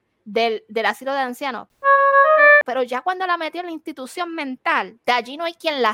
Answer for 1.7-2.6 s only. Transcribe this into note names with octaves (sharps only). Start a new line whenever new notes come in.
C#5
C#5
C#5
D#5
D5